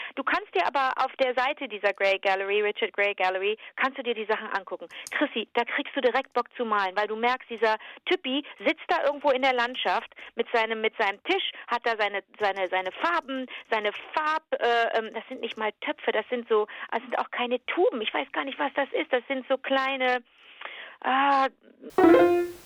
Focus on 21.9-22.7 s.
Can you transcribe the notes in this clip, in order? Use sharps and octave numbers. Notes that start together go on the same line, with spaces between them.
F#4
E4
F4
C5
F4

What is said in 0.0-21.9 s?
Du kannst dir aber auf der Seite dieser Grey Gallery, Richard Grey Gallery, kannst du dir die Sachen angucken. Chrissy, da kriegst du direkt Bock zu malen, weil du merkst, dieser Typi sitzt da irgendwo in der Landschaft mit seinem, mit seinem Tisch, hat da seine, seine, seine Farben, seine Farb, äh, ähm, das sind sind nicht mal Töpfe, das sind so, das sind auch keine Tuben. Ich weiß gar nicht, was das ist. Das sind so kleine, ah,